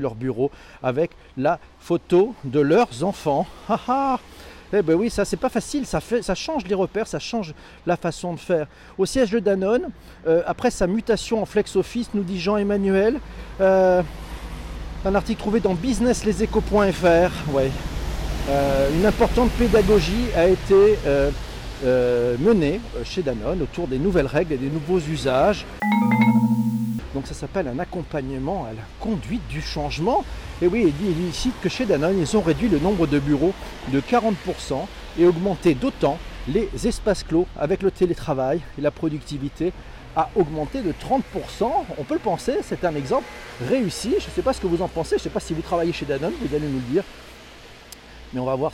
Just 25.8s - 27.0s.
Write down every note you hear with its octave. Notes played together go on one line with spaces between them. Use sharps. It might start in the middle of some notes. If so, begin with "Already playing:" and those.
G#3
A#3
B2
A3
A#3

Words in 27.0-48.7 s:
Donc ça s'appelle un accompagnement à la conduite du changement. Et oui, il dit, ici que chez Danone, ils ont réduit le nombre de bureaux de 40% et augmenté d'autant les espaces clos avec le télétravail et la productivité a augmenté de 30%. On peut le penser, c'est un exemple réussi. Je ne sais pas ce que vous en pensez, je ne sais pas si vous travaillez chez Danone, vous allez nous le dire. Mais on va voir